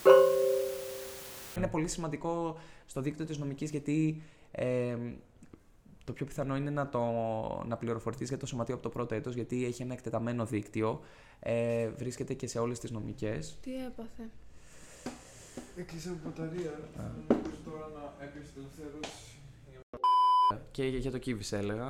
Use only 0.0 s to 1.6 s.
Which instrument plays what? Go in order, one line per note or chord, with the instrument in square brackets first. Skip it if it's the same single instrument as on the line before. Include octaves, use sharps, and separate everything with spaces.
[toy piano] G4 C5 C#5 C6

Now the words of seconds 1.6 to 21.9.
είναι πολύ σημαντικό στο δίκτυο της νομικής γιατί ε, το πιο πιθανό είναι να, το, να πληροφορηθείς για το σωματείο από το πρώτο έτος γιατί έχει ένα εκτεταμένο δίκτυο, ε, βρίσκεται και σε όλες τις νομικές. Τι έπαθε; Έκλεισε από μπαταρία. τώρα να έκλεισε τελευταία ερώτηση. Και για, για το Kivis έλεγα.